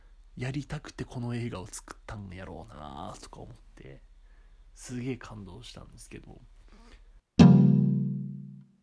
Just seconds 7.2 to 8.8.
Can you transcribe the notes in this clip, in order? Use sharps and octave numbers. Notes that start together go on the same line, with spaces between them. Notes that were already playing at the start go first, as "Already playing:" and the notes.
C#3 F3 G3 A#3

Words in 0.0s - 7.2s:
やりたくてこの映画を作ったんやろうなとか思ってすげえ感動したんですけど。